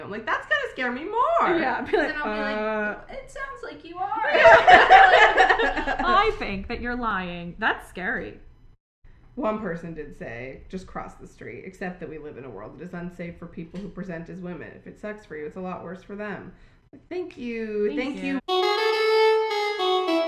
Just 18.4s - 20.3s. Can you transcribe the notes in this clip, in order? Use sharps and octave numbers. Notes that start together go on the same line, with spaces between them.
F#4
G#4
A4
A4
G#4
F#4
E4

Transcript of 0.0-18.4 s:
I'm like that's gonna scare me more. Yeah, be like, then I'll be uh, like, "It sounds like you are." I think that you're lying. That's scary. One person did say, just cross the street, except that we live in a world that is unsafe for people who present as women. If it sucks for you, it's a lot worse for them. Like, thank you. Thank Thank, you.